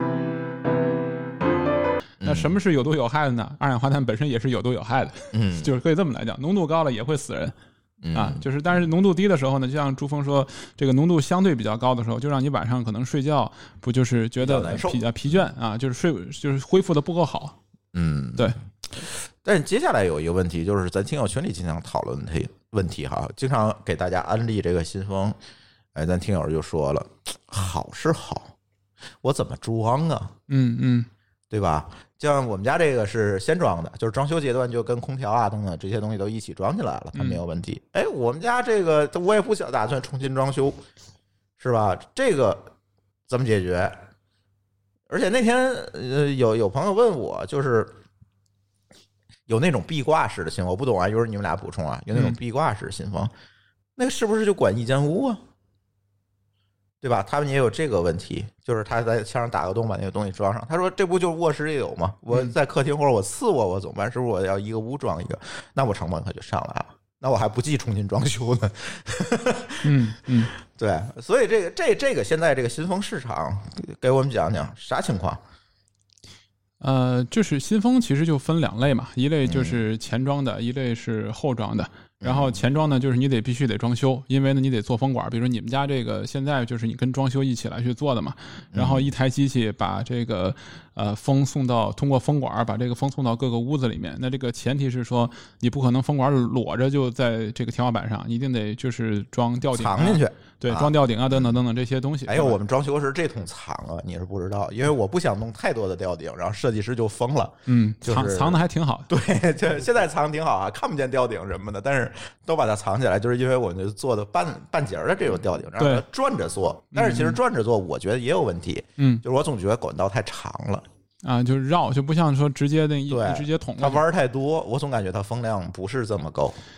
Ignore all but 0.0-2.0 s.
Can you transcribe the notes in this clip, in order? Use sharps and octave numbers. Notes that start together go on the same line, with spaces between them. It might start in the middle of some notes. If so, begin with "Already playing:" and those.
Already playing: C3 E3 B3 B4
C3 E3 B3
F2 D3 F3 C5
D5
B4